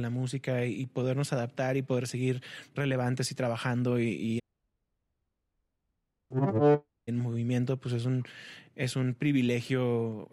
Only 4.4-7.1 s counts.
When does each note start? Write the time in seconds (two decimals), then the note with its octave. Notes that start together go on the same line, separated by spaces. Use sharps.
6.33 C3
6.39 C#3
6.45 G3
6.51 A2
6.57 D3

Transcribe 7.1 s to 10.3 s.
en movimiento, pues es un, es un privilegio